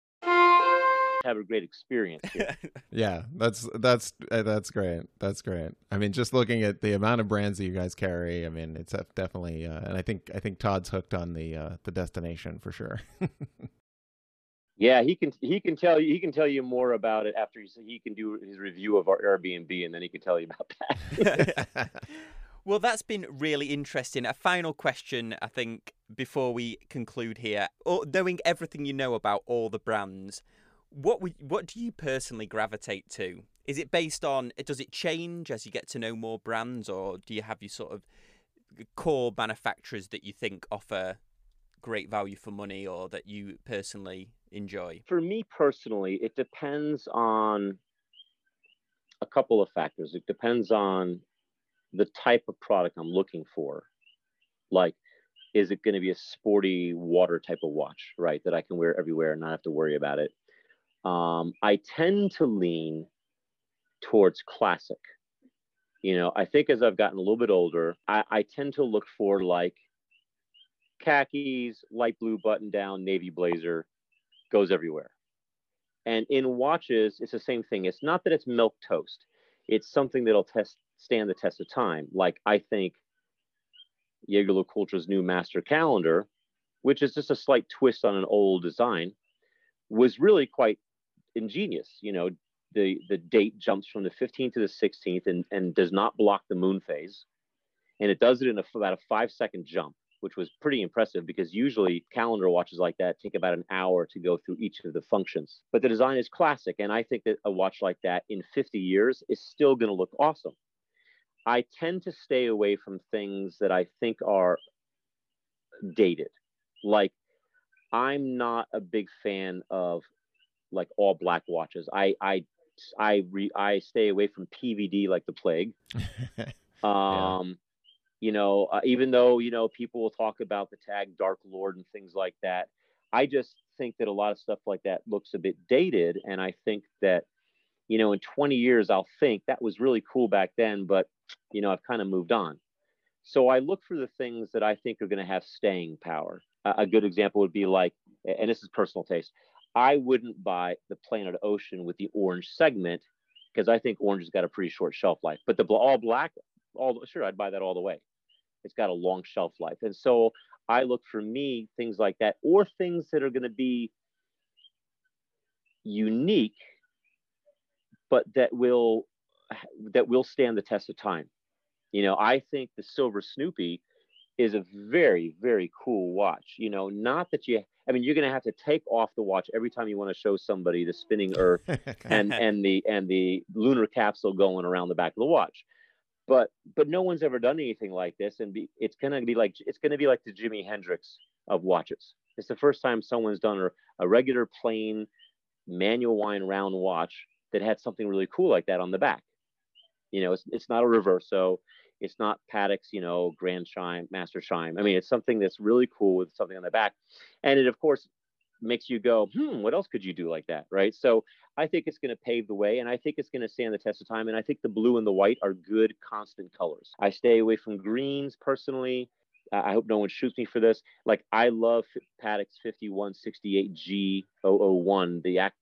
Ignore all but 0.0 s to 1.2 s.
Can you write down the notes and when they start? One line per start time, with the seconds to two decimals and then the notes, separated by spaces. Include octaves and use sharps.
0.24 F4
0.62 C5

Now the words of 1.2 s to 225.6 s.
have a great experience. Yeah. That's that's uh, that's great. That's great. I mean, just looking at the amount of brands that you guys carry, I mean, it's definitely. Uh, and I think I think Todd's hooked on the uh, the destination for sure. Yeah, he can he can tell you he can tell you more about it after he he can do his review of our Airbnb and then he can tell you about that. Well, that's been really interesting. A final question, I think, before we conclude here. Knowing everything you know about all the brands, what would, what do you personally gravitate to? Is it based on? Does it change as you get to know more brands, or do you have your sort of core manufacturers that you think offer great value for money, or that you personally enjoy? For me personally, it depends on a couple of factors. It depends on the type of product I'm looking for. Like, is it going to be a sporty water type of watch, right? That I can wear everywhere and not have to worry about it. Um, I tend to lean towards classic. You know, I think as I've gotten a little bit older, I, I tend to look for like khakis, light blue button down, navy blazer, goes everywhere. And in watches, it's the same thing. It's not that it's milk toast. It's something that'll test stand the test of time. Like I think Jaeger-LeCoultre's new master calendar, which is just a slight twist on an old design, was really quite ingenious. You know, the the date jumps from the 15th to the 16th and, and does not block the moon phase, and it does it in a, about a five second jump which was pretty impressive because usually calendar watches like that take about an hour to go through each of the functions. But the design is classic. And I think that a watch like that in 50 years is still going to look awesome. I tend to stay away from things that I think are dated. Like, I'm not a big fan of like all black watches. I, I, I, re, I stay away from PVD like the plague. um, yeah you know, uh, even though, you know, people will talk about the tag Dark Lord and things like that, I just think that a lot of stuff like that looks a bit dated. And I think that, you know, in 20 years, I'll think that was really cool back then, but, you know, I've kind of moved on. So I look for the things that I think are going to have staying power. A good example would be like, and this is personal taste, I wouldn't buy the Planet Ocean with the orange segment because I think orange has got a pretty short shelf life. But the all black all sure I'd buy that all the way. It's got a long shelf life, and so I look for me things like that, or things that are going to be unique, but that will that will stand the test of time. You know, I think the Silver Snoopy is a very very cool watch. You know, not that you I mean, you're going to have to take off the watch every time you want to show somebody the spinning Earth and and the and the lunar capsule going around the back of the watch but but no one's ever done anything like this and be, it's going to be like it's going to be like the jimi hendrix of watches it's the first time someone's done a, a regular plain manual wind round watch that had something really cool like that on the back you know it's, it's not a reverso it's not Patek's, you know, Grand Chime, Master Chime. I mean, it's something that's really cool with something on the back. And it, of course, makes you go, hmm, what else could you do like that? Right. So I think it's going to pave the way and I think it's going to stand the test of time. And I think the blue and the white are good, constant colors. I stay away from greens personally. I hope no one shoots me for this. Like I love Patek's 5168G001, the